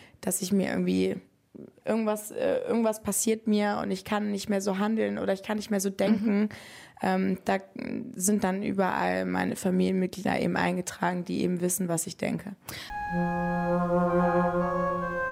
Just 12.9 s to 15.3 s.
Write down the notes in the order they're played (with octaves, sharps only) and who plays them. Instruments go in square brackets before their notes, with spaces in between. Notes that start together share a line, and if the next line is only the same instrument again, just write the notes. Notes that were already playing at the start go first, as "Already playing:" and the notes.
Already playing: [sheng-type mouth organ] G#5
[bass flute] F3
[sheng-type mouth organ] G5
G#5
C#5
C5